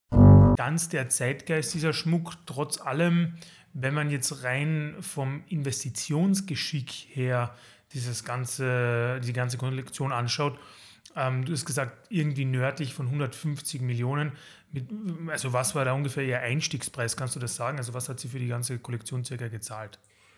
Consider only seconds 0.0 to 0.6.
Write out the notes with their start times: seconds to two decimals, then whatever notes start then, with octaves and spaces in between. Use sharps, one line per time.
0.14 G1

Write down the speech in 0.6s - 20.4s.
ganz der Zeitgeist dieser Schmuck, trotz allem wenn man jetzt rein vom Investitionsgeschick her dieses ganze, die ganze Kollektion anschaut, ähm, du hast gesagt, irgendwie nördlich von 150 Millionen. Mit, also was war da ungefähr ihr Einstiegspreis? Kannst du das sagen? Also was hat sie für die ganze Kollektion circa gezahlt?